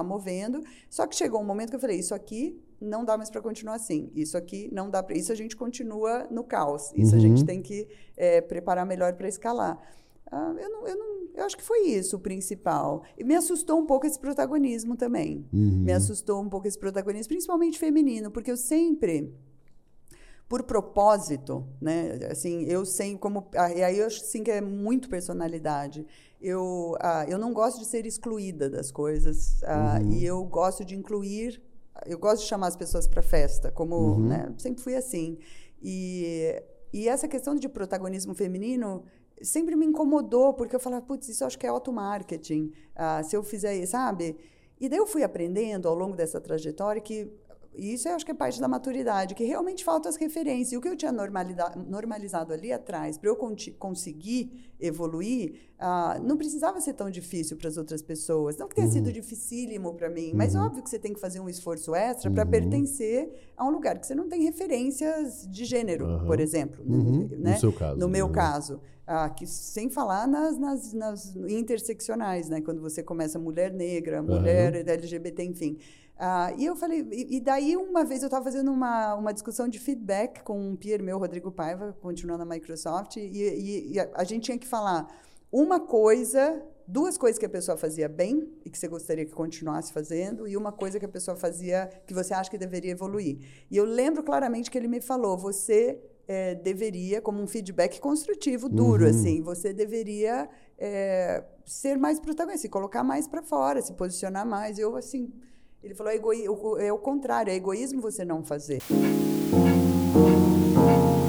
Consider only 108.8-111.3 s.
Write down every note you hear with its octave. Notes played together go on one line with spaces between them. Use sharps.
D#3 G#3 C#4 F4
F#2 F3 C4
F2 D#3 F#3 A#3
F2 C#3 F3 A#3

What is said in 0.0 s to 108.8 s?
movendo. Só que chegou um momento que eu falei: isso aqui não dá mais para continuar assim. Isso aqui não dá para. Isso a gente continua no caos. Isso uhum. a gente uhum. tem que é, preparar melhor para escalar. Ah, eu, não, eu, não, eu acho que foi isso o principal. E me assustou um pouco esse protagonismo também. Uhum. Me assustou um pouco esse protagonismo, principalmente feminino, porque eu sempre por propósito, né? Assim, eu sei como. Ah, e aí eu acho sim que é muito personalidade. Eu, ah, eu não gosto de ser excluída das coisas ah, uhum. e eu gosto de incluir. Eu gosto de chamar as pessoas para festa, como uhum. né? sempre fui assim. E, e essa questão de protagonismo feminino sempre me incomodou, porque eu falava, putz, isso acho que é automarketing. Ah, se eu fizer sabe? E daí eu fui aprendendo ao longo dessa trajetória que isso eu acho que é parte da maturidade, que realmente faltam as referências. E o que eu tinha normalizado ali atrás, para eu conseguir evoluir, uh, não precisava ser tão difícil para as outras pessoas. Não que tenha uhum. sido dificílimo para mim, mas uhum. óbvio que você tem que fazer um esforço extra para uhum. pertencer a um lugar que você não tem referências de gênero, por exemplo. Uhum. Né? No seu caso. No meu caso. Ah, que, sem falar nas, nas, nas, interseccionais, né? quando você começa mulher negra, mulher LGBT, enfim. Ah, e eu falei, e, e, daí uma vez eu estava fazendo uma, uma discussão de feedback com um peer meu, Rodrigo Paiva, continuando na Microsoft, e, e, e a, a, gente tinha que falar uma coisa, duas coisas que a pessoa fazia bem e que você gostaria que continuasse fazendo, e uma coisa que a pessoa fazia que você acha que deveria evoluir. E eu lembro claramente que ele me falou: você é, deveria, como um feedback construtivo, duro, uhum. assim, você deveria é, ser mais protagonista, se colocar mais para fora, se posicionar mais. Eu, assim ele falou, é, é o contrário, é egoísmo você não fazer,